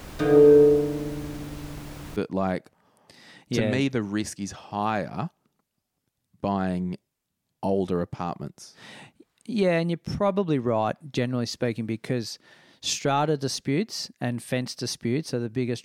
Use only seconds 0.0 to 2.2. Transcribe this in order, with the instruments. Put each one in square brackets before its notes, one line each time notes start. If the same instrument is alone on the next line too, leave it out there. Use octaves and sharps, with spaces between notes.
[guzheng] D3 D#3 A#3 D#4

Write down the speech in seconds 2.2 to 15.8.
it. Like, to Yeah. me, the risk is higher buying older apartments. Yeah, and you're probably right, generally speaking, because strata disputes and fence disputes are the biggest